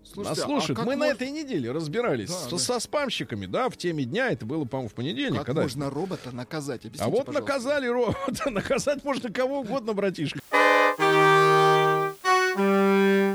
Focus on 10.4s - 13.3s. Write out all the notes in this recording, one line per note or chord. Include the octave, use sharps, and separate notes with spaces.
D4 G#4 B4 C5 D5 D#5
D#3 G4
F#4
G3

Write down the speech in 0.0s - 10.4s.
Слушайте, нас а слушают. как Мы на мож- этой неделе разбирались Да, со, да. со спамщиками, да, в теме дня. Это было, по-моему, в понедельник. Как когда можно робота наказать? Объясните, а вот пожалуйста. наказали робота. Наказать можно кого угодно, братишка.